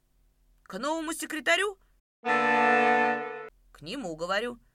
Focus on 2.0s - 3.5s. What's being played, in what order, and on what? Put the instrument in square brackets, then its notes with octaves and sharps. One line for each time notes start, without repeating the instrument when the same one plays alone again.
[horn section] D3 A#3 B3 A4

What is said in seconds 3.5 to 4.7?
К нему, говорю.